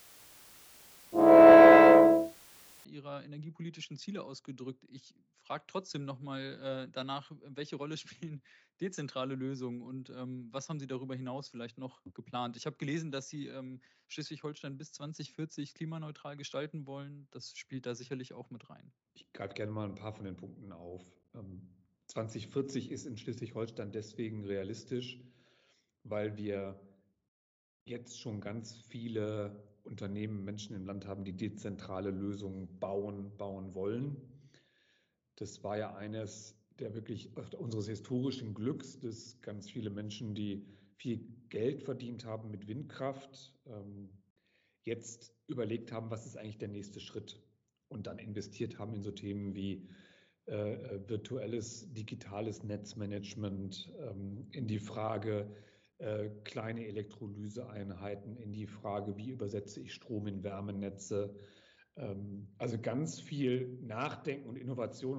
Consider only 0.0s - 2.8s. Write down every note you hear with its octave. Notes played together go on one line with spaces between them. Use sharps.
D2 G#2 E4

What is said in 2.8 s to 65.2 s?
Ihrer energiepolitischen Ziele ausgedrückt. Ich frage trotzdem nochmal äh, danach, welche Rolle spielen dezentrale Lösungen und ähm, was haben Sie darüber hinaus vielleicht noch geplant? Ich habe gelesen, dass Sie ähm, Schleswig-Holstein bis 2040 klimaneutral gestalten wollen. Das spielt da sicherlich auch mit rein. Ich greife gerne mal ein paar von den Punkten auf. 2040 ähm, ist in Schleswig-Holstein deswegen realistisch, weil wir jetzt schon ganz viele Unternehmen, Menschen im Land haben, die dezentrale Lösungen bauen, bauen wollen. Das war ja eines der wirklich unseres historischen Glücks, dass ganz viele Menschen, die viel Geld verdient haben mit Windkraft, ähm, jetzt überlegt haben, was ist eigentlich der nächste Schritt und dann investiert haben in so Themen wie äh, äh virtuelles digitales Netzmanagement, ähm, in die Frage, äh, kleine Elektrolyseeinheiten in die Frage, wie übersetze ich Strom in Wärmenetze. Ähm, also ganz viel Nachdenken und Innovation